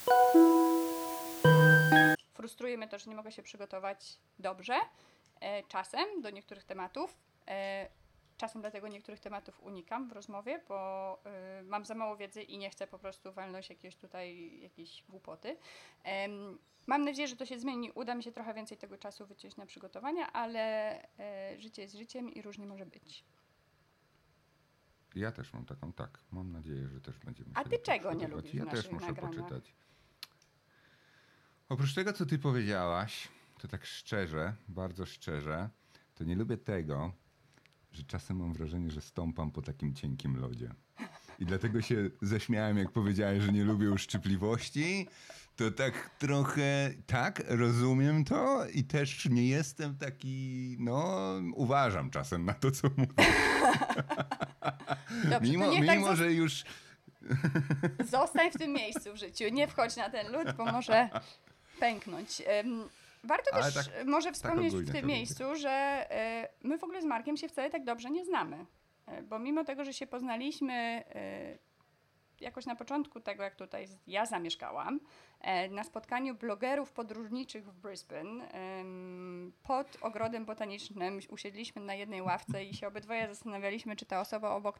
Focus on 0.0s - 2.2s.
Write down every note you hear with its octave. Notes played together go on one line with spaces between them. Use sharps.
B4 F#5
E4
D#3 B4 G6
D#4 G5 G#6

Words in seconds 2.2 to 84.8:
frustruje mnie to, że nie mogę się przygotować dobrze e, czasem do niektórych tematów. E, czasem dlatego niektórych tematów unikam w rozmowie, bo y, mam za mało wiedzy i nie chcę po prostu walnąć jakieś tutaj jakieś głupoty. mam nadzieję, że to się zmieni. Uda mi się trochę więcej tego czasu wyciąć na przygotowania, ale y, życie jest życiem i różnie może być. Ja też mam taką, tak. Mam nadzieję, że też będziemy. A ty czego nie lubisz? Ja też muszę nagraniach? poczytać. Oprócz tego, co ty powiedziałaś, to tak szczerze, bardzo szczerze, to nie lubię tego, że czasem mam wrażenie, że stąpam po takim cienkim lodzie. I dlatego się ześmiałem, jak powiedziałeś, że nie lubię uszczypliwości. To tak trochę, tak, rozumiem to i też nie jestem taki, no, uważam czasem na to, co mówię. Dobrze, mimo, tak mimo tak że już Zostań w tym miejscu w życiu, nie wchodź na ten lód, bo może pęknąć. Warto Ale też tak- może wspomnieć ogólnie w tym miejscu, że e, my w ogóle z Markiem się wcale tak dobrze nie znamy. E, Bo mimo tego, że się poznaliśmy e, jakoś na początku tego, jak tutaj ja zamieszkałam, e, na spotkaniu blogerów podróżniczych w Brisbane pod ogrodem botanicznym usiedliśmy na jednej ławce i się obydwoje zastanawialiśmy, czy ta osoba obok